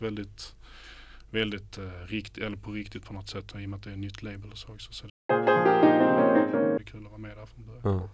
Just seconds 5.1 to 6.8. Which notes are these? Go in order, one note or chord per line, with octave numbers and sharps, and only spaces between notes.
A#2 G#4 C5
G#4 C5
F3
G4 A#4
A#2 D#4 G4
C4 D#4
F3
A#3 C#4
G#2 C4 D#4
A#3 C#4
D#3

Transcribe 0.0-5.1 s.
väldigt väldigt eh, rikt, eller på riktigt på något sätt. Och I och med att det är ett nytt label och så också så är